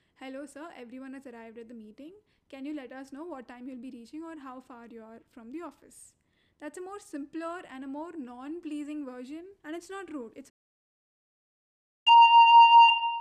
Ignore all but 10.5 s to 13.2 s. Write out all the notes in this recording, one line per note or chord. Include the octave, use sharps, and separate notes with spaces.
A#5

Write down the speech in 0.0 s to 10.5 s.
Hello, sir, everyone has arrived at the meeting. Can you let us know what time you'll be reaching or how far you are from the office? That's a more simpler and a more non pleasing version, and it's not rude, it's